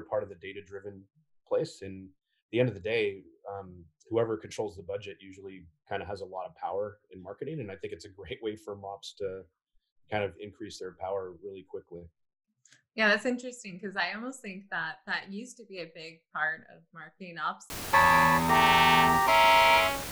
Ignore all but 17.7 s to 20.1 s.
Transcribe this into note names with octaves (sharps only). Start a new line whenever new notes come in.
E2 C#5 A5 B5
A3 G4 A#5
C#4 A#4 E5 C6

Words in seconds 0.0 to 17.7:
part of the data driven place and the end of the day um, whoever controls the budget usually kind of has a lot of power in marketing and i think it's a great way for mops to kind of increase their power really quickly. Yeah that's interesting because i almost think that that used to be a big part of marketing ops